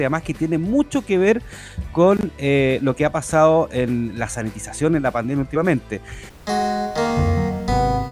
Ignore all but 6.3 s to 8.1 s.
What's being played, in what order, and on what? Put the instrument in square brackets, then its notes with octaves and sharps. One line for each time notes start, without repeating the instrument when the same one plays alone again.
[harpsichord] G#3 F#4
D#3 A#3
[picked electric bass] C2 F2 D3
F#3
[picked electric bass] G#1 C3 [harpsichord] B3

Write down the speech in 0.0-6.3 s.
además que tiene mucho que ver con eh, lo que ha pasado en la sanitización en la pandemia últimamente.